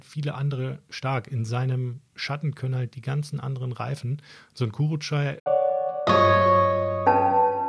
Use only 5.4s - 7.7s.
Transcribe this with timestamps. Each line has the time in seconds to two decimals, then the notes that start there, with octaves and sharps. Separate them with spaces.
5.46 C#5 D5 F#5
6.07 G2 F#3 F4 C5 C#5 D#5
7.06 C#4 B4 A5